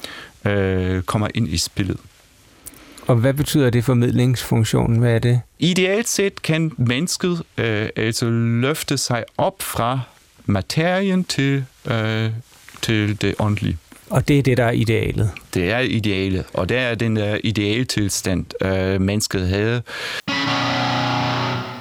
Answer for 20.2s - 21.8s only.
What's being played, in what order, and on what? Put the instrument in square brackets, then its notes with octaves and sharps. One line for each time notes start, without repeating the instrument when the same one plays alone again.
[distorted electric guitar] C#4 B5
B2 C#4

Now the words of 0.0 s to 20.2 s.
øh, kommer ind i spillet. Og hvad betyder det formidlingsfunktion? Hvad er det? Ideelt set kan mennesket øh, altså løfte sig op fra materien til, øh, til det åndelige. Og det er det, der er idealet? Det er idealet, og det er den der idealtilstand, øh, mennesket havde